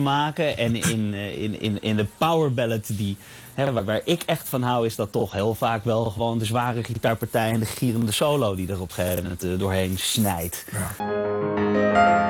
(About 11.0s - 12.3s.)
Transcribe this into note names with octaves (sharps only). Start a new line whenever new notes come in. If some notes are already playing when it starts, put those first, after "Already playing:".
Already playing: G#2 G#5
G#3
G#2
D#3
G#2
C4 D#5
F2 F5
F3